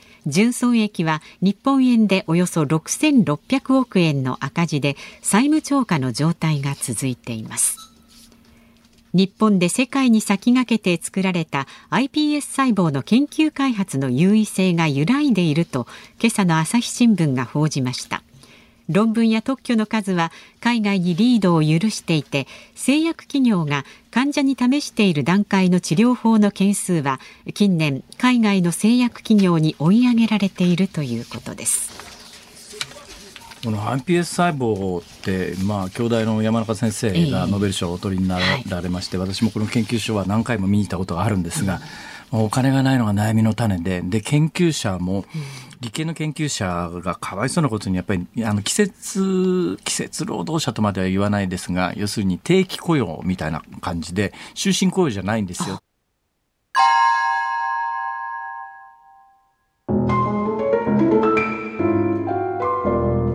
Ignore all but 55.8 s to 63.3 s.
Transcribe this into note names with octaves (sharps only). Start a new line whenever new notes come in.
G5 A#5 C6 G#6
E1
C6
G#3
A3
C#5
A#4
C#2
E4
A3
E6
D7
G#2 C#4 E4 F4
F#4 F5 G5
B4 C6 D6
E1 G3 F4 D5